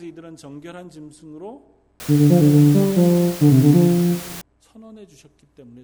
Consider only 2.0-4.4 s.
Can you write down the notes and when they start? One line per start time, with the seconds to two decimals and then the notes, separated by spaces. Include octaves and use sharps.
2.08 D3
2.19 D3
2.30 F3
2.41 D3
2.53 D3
2.75 G3
2.96 F3
3.41 D3
3.52 C3
3.63 D3
3.74 F3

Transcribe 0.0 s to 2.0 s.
이들은 정결한 짐승으로